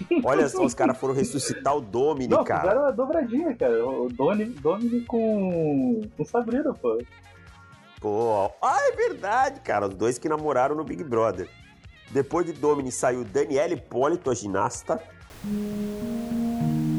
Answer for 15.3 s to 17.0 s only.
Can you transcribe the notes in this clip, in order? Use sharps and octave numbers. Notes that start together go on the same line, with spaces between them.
G#3
G#3
A#3
A#3
D#3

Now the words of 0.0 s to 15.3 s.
Olha só, os caras foram ressuscitar o Domini, Não, cara. fizeram uma dobradinha, cara. O Doni, Doni com. com Sabrina, pô. Pô, ah, é verdade, cara. Os dois que namoraram no Big Brother. Depois de Domini saiu Daniela Hipólito, a ginasta.